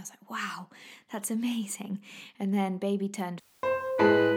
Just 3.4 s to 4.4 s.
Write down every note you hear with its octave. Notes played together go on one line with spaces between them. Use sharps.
C5
A2 G#3 B4 A5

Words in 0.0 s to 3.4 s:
was like, wow, that's amazing. And then baby turned